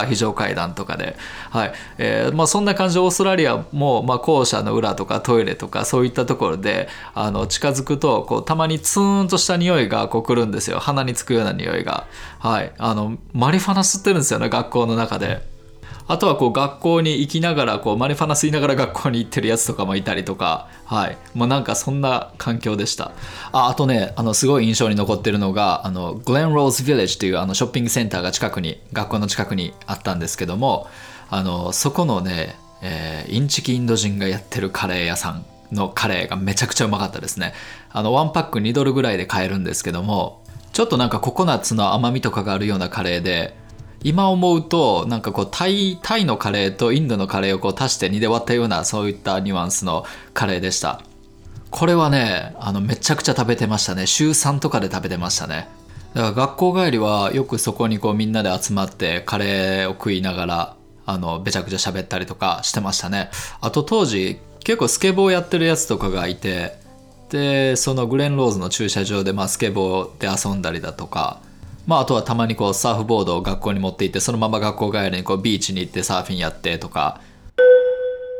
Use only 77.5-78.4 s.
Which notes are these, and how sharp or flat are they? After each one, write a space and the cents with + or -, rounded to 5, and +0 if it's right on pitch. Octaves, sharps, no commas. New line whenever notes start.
B4 +30